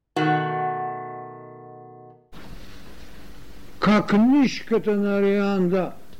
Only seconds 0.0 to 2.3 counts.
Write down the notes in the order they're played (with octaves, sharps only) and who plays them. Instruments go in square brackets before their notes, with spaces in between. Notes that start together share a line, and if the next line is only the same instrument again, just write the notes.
[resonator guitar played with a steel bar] B2 D#3 A3 F#4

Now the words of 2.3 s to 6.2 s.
Как нишката на Арианда